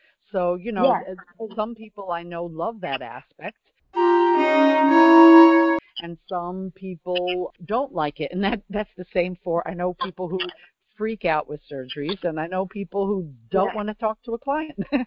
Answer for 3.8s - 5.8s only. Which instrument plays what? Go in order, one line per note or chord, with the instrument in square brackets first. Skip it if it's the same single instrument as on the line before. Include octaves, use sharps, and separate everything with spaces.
[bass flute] F4 [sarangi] G4 [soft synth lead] A#5
[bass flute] C#4 [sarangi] D#4
[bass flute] E4 [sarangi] C#5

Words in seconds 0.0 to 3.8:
So, you know, Yes. some people I know love that aspect